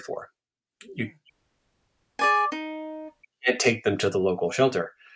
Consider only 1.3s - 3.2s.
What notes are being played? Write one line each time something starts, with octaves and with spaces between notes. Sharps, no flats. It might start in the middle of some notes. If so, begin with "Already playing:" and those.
G#4 D5 G#5
D#4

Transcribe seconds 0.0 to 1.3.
for? You